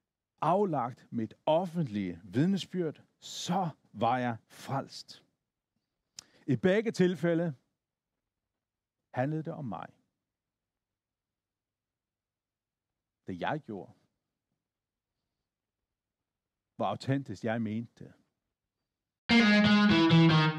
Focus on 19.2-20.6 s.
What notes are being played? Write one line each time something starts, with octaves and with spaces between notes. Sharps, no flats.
A#3
G#3
G#3
E3
E3
D#3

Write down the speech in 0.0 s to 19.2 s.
aflagt mit offentlige vidnesbyrd, så var jeg frelst. I begge tilfælde handlede det om mig. Det jeg gjorde. Hvor autentisk jeg mente det.